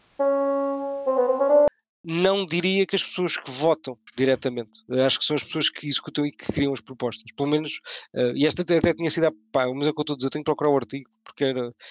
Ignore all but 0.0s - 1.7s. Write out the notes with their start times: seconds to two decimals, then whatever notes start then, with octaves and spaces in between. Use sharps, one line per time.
0.20 C#4
1.07 C4
1.17 B3
1.28 C4
1.40 C#4
1.49 D4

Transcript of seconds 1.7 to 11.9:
não diria que as pessoas que votam diretamente. Eu Acho que são as pessoas que executam e que criam as propostas. Pelo menos, eh, e esta até, até tinha sido, a- pá, mas é o que eu estou a dizer, eu tenho que procurar o artigo, porque era,